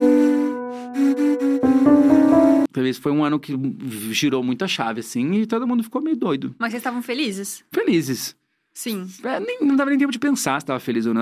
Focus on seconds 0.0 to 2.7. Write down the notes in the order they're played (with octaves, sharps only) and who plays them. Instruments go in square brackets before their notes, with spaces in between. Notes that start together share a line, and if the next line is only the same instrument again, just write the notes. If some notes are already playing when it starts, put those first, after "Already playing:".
Already playing: [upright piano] B3 [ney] D4
[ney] C#4
D4
C#4
[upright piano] C4 [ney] C#4
[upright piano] D4
D#4
E4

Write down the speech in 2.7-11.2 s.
Teve isso. Foi um ano que girou muita chave, assim, e todo mundo ficou meio doido. Mas vocês estavam felizes? Felizes. Sim. É, nem, não dava nem tempo de pensar se tava feliz ou não.